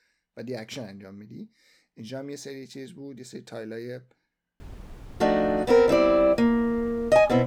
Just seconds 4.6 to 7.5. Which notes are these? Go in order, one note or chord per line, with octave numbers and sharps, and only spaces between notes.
F3 A3 D4 D#4 F#4
B3 C4 E4 A#4
G3 C4 E4 D5
A#3
D#5 G#5
B2 B3 C4 E4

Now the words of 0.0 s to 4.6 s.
و دی اکشن انجام میدی. اینجا هم یه سری چیز بود. یه سری tile